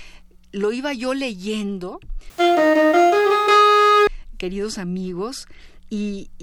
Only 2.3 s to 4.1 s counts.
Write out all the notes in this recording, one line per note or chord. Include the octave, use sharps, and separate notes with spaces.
F4
D#4
D#4
F4
G#4
G4
G#4
G#4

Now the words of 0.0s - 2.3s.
Lo iba yo leyendo,